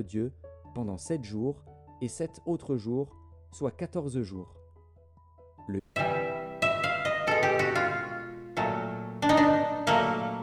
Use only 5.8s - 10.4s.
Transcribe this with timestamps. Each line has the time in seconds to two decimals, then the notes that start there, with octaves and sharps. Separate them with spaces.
5.96 C3 E3 G3 E5
6.62 E5
6.84 F5
7.05 D#5
7.27 B2 G#3 A4
7.43 G4
7.59 F#4
7.75 F4
8.57 A#2 F#3 A3
9.22 D4
9.29 D#4
9.37 D4
9.87 A#2 F#3 A3 A#3